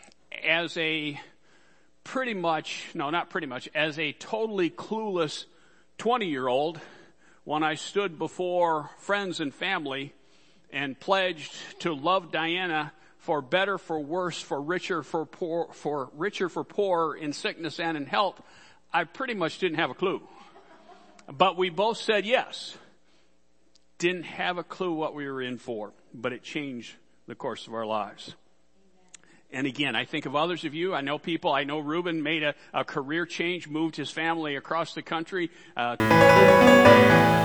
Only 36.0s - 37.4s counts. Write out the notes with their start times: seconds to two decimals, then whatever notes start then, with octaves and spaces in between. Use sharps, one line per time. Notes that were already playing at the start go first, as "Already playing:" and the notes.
Already playing: A2
36.11 E3 B4
36.21 C#5
36.29 B4
36.36 G3
36.48 C#5
36.61 B3
36.67 C#5
36.85 A2 B4 D5
37.10 E3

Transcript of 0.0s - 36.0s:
as a pretty much, no, not pretty much, as a totally clueless 20 year old, when I stood before friends and family and pledged to love Diana for better, for worse, for richer, for poor, for richer, for poor, in sickness and in health, I pretty much didn't have a clue. But we both said yes. Didn't have a clue what we were in for, but it changed the course of our lives. And again, I think of others of you. I know people. I know Ruben made a, a career change, moved his family across the country, a